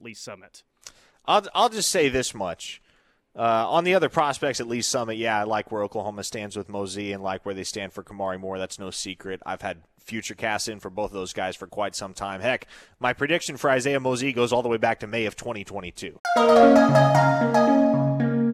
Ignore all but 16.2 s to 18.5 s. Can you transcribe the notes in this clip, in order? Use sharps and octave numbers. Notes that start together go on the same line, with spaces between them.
F5
A#3 A#4 D#5
D#5
C#5 F5
C#4
D#5 G#5
C#3
D#5 G#5
C#3 F5 A#5
A#3
D#5 G#5
C#4
C#3
A#3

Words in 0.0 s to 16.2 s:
Lee Summit? I'll I'll just say this much. Uh, on the other prospects at Lee's Summit, yeah, I like where Oklahoma stands with Mosey and like where they stand for Kamari Moore. That's no secret. I've had future casts in for both of those guys for quite some time. Heck, my prediction for Isaiah Mosey goes all the way back to May of 2022.